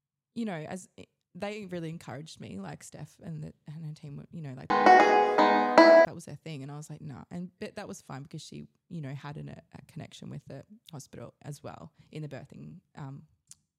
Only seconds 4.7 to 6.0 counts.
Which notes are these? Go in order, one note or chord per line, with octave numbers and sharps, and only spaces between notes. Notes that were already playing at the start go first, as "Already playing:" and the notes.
Already playing: D#3 G#3 B3 D#4
F#4
G#4
G#3 B3 D#4
E4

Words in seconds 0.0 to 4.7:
you know, as they really encouraged me, like Steph and the, and her team, were, you know, like